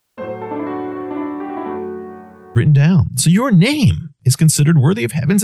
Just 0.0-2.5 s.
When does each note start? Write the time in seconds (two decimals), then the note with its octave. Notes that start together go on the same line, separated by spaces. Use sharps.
0.17 A2 F#3 A3 C5
0.41 A4
0.51 D4
0.59 E4
0.66 F#4
0.91 F#4
1.10 D4
1.17 E4
1.40 G4
1.49 F#4
1.57 E4
1.65 F#2 F#3 A3 F#4